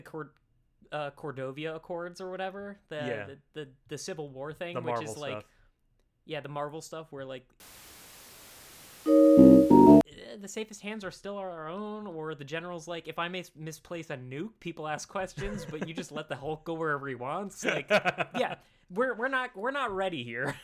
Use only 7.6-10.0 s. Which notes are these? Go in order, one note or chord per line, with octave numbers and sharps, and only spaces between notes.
D#4 A#4 C#5
C2
G1 F#4 A#5
D2 A#4 E5